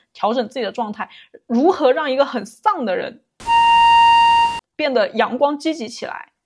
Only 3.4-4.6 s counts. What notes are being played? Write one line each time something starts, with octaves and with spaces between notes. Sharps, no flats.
A#5